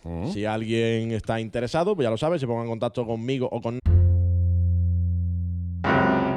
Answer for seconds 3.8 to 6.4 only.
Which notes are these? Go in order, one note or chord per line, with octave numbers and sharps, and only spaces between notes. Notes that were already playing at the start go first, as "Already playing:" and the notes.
F2
C#2 F#2 C3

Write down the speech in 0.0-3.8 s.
Si alguien está interesado, pues ya lo sabe, se ponga en contacto conmigo o con